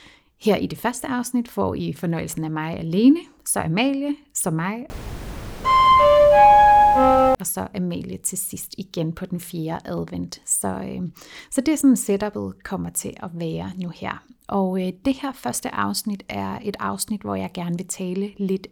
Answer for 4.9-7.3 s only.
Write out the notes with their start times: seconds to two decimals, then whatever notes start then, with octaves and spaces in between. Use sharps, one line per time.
5.66 C6
6.00 D5
6.33 G#5
6.95 C4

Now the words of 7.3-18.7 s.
og så Amalie til sidst igen på den fjerde advent. Så, øh, så det er sådan setupet kommer til at være nu her. Og øh, det her første afsnit er et afsnit, hvor jeg gerne vil tale lidt